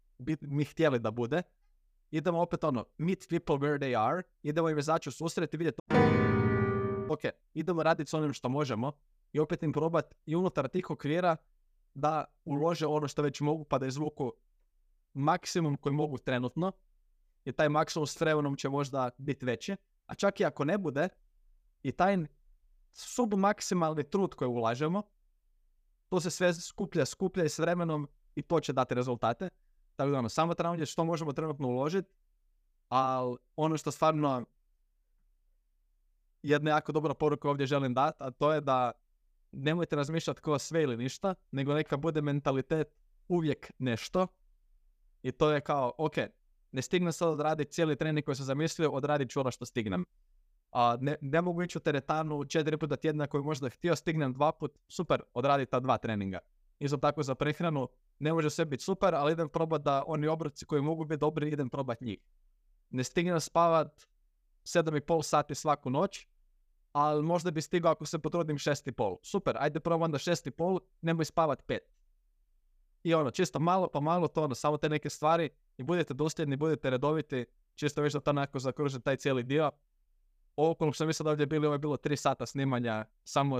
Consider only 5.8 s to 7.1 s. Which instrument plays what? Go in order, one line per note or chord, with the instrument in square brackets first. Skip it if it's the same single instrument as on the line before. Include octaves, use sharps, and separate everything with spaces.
[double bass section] A1 F#2 B2 [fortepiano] D#3 B3 [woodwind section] G#3 G4